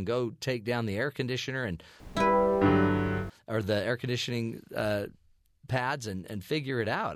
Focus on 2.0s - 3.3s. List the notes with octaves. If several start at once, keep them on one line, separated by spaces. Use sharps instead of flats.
G3 E4 B4
G2 D3 F#3